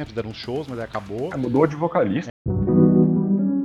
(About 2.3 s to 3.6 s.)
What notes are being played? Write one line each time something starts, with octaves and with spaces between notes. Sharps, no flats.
C2 G2 F#3
E3 G3 B3 D#4 F#4
G3
C#4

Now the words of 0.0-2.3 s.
Fizeram shows, mas aí acabou. É, mudou de vocalista.